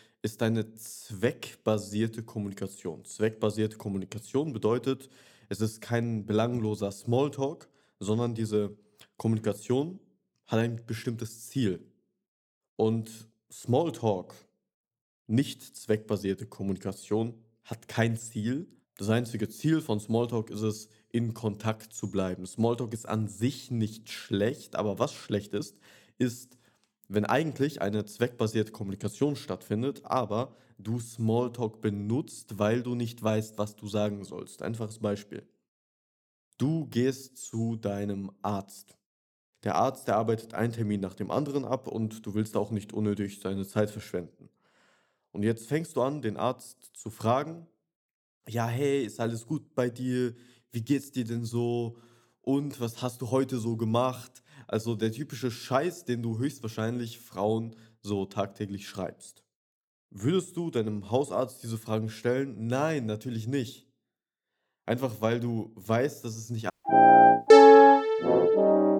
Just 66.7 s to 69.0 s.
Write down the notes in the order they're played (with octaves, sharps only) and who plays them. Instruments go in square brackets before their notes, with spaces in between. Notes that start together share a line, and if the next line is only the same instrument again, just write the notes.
[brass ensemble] A#1 E4 G5
[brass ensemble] C#4 G#5 [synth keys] A4
[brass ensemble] A1 F2 B2
G3 C#4 D#4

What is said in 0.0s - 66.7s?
ist eine zweckbasierte Kommunikation. Zweckbasierte Kommunikation bedeutet, es ist kein belangloser Smalltalk, sondern diese Kommunikation hat ein bestimmtes Ziel. Und Smalltalk, nicht zweckbasierte Kommunikation, hat kein Ziel. Das einzige Ziel von Smalltalk ist es, in Kontakt zu bleiben. Smalltalk ist an sich nicht schlecht, aber was schlecht ist, ist wenn eigentlich eine zweckbasierte Kommunikation stattfindet, aber du Smalltalk benutzt, weil du nicht weißt, was du sagen sollst. Einfaches Beispiel. Du gehst zu deinem Arzt. Der Arzt, der arbeitet einen Termin nach dem anderen ab und du willst auch nicht unnötig seine Zeit verschwenden. Und jetzt fängst du an, den Arzt zu fragen, ja, hey, ist alles gut bei dir? Wie geht's dir denn so? Und was hast du heute so gemacht? Also der typische Scheiß, den du höchstwahrscheinlich Frauen so tagtäglich schreibst. Würdest du deinem Hausarzt diese Fragen stellen? Nein, natürlich nicht. Einfach weil du weißt, dass es nicht